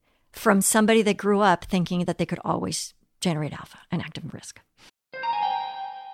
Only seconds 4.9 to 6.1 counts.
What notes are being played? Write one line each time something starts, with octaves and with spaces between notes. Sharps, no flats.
C5
A#5
G#5
G5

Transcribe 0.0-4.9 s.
from somebody that grew up thinking that they could always generate alpha and active risk.